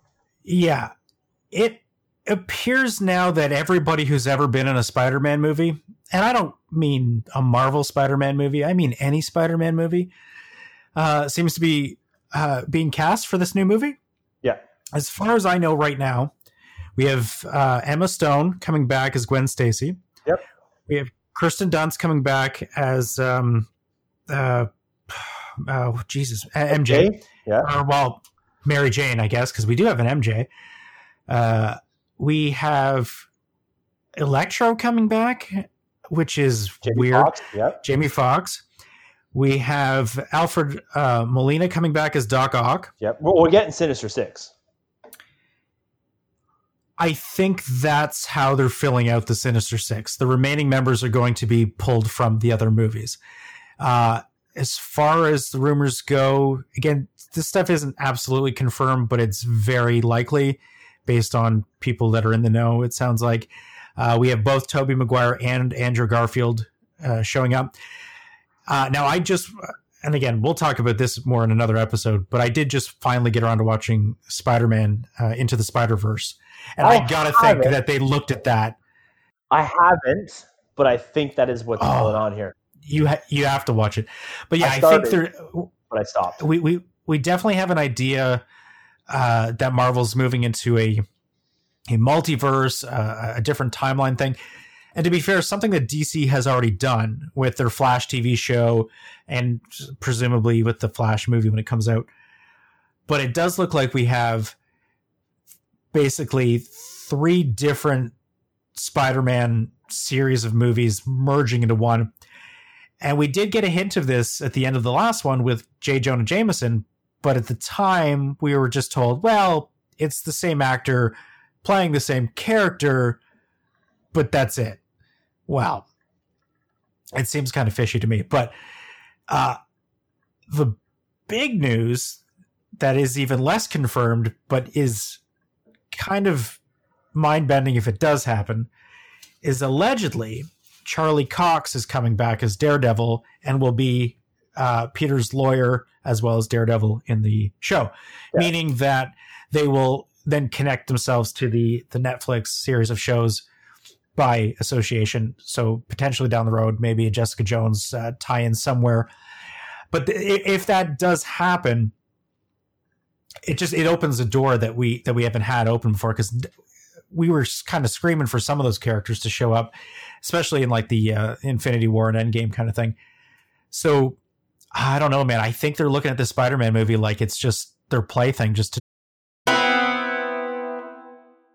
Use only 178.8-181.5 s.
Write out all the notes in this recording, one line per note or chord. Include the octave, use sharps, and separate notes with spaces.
B3 C4 E4